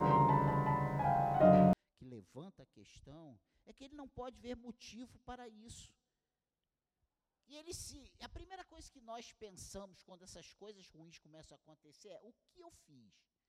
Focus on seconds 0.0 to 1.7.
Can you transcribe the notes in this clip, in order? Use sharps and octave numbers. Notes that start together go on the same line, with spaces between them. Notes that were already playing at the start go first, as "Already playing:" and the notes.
Already playing: D2 C#3 E3 G3 A#5 C6
A#5 C6
A5 B5
A5 B5
A5 B5
G#5
F5 G5
F#5
F#1 F#2 D3 F#3 D#5 F5